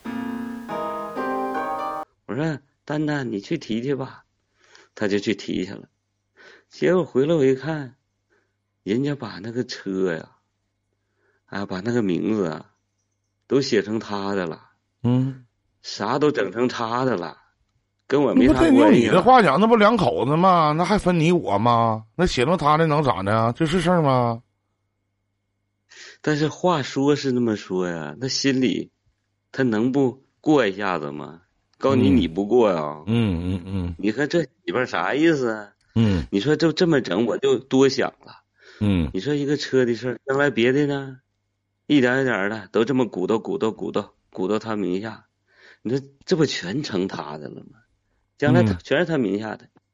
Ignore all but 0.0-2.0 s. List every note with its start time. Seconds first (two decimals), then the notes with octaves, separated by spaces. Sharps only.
0.05 F2 A#2
0.69 E3 G#3 A#4 D#5
1.16 D3 C4 G4 G5 C6
1.54 D#3 C#5 G5
1.78 D5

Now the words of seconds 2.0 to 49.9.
我说丹丹，你去提去吧，他就去提去了。结果回来我一看，人家把那个车呀，啊，把那个名字啊，都写成他的了，嗯，啥都整成他的了，跟我没不对，用关系了。你的话讲，那不两口子吗？那还分你我吗？那写成他的能咋的？这是事儿吗？但是话说是那么说呀，那心里他能不过一下子吗？告诉你嗯你不过呀、嗯嗯嗯你看这媳妇儿啥意思啊？嗯你说就这么整，我就多想了。嗯你说一个车的事儿，将来别的呢，一点一点的都这么鼓捣鼓捣鼓捣鼓捣他名下，你说这不全成他的了吗？将来他嗯全是他名下的，